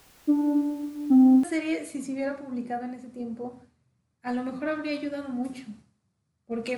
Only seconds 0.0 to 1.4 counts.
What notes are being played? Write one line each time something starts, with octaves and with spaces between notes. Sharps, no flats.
D4
C4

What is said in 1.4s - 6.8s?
serie, si se hubiera publicado en ese tiempo, a lo mejor habría ayudado mucho, porque